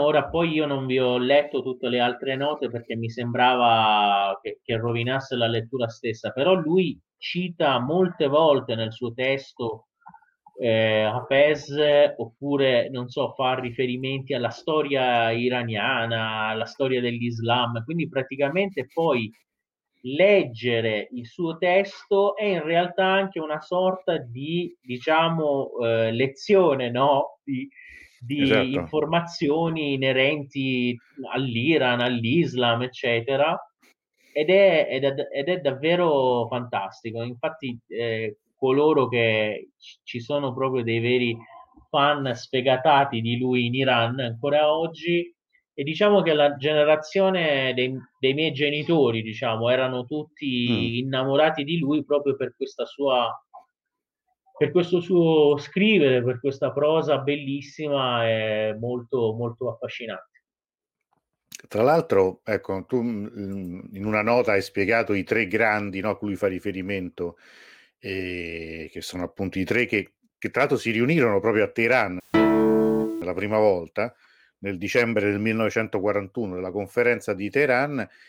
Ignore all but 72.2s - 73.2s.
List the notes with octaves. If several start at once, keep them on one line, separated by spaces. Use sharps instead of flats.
D2 A3 E4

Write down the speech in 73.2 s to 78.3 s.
la prima volta, nel dicembre del 1941, della conferenza di Teheran,